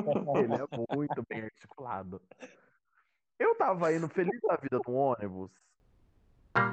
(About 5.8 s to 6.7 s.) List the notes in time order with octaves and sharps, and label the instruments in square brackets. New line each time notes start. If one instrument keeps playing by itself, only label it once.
[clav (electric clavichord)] A#2 G3 A#3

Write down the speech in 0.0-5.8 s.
ele é muito bem articulado. Eu tava indo feliz da vida no ônibus.